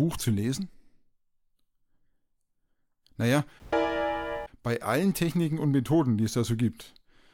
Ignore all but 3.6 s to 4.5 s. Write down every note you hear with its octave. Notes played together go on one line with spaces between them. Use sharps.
E4 A#4 D5 G#5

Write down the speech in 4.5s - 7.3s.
bei allen Techniken und Methoden, die es da so gibt,